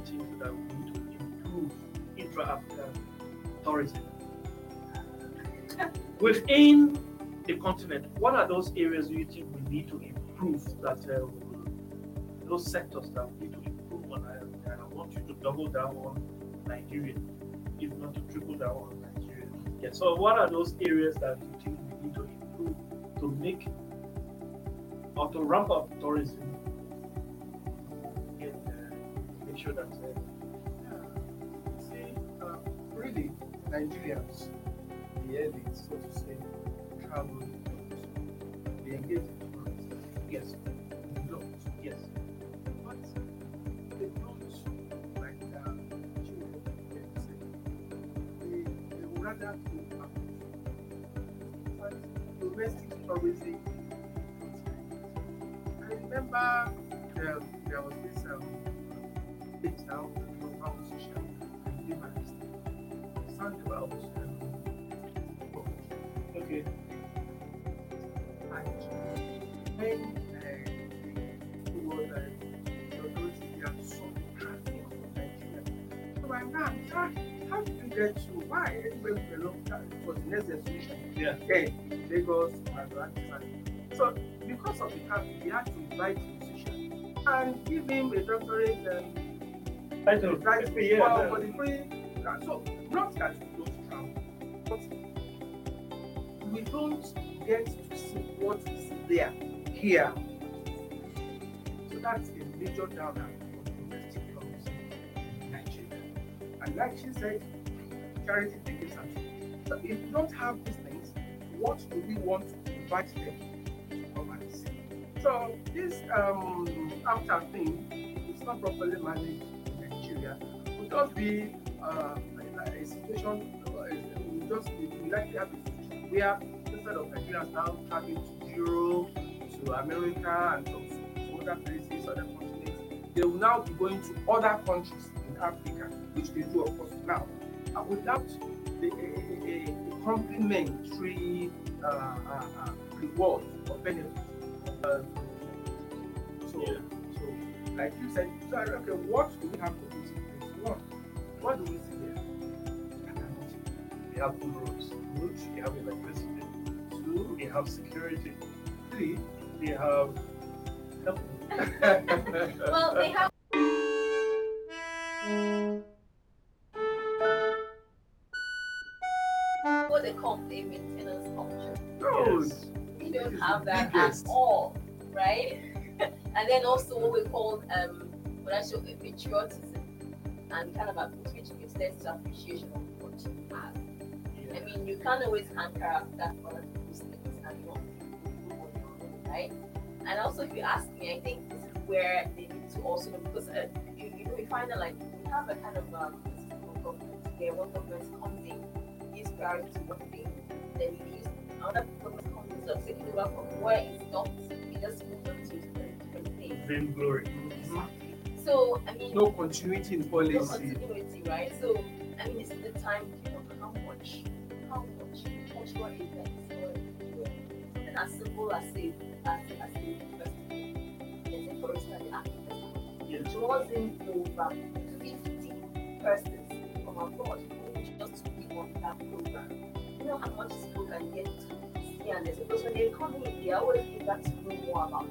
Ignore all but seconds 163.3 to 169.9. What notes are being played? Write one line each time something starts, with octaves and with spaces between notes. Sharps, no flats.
D4 D#4 F#4 A4 C#5 G5
E4
G#3
A4
A4 E5 F#6
F#6
F#5
D4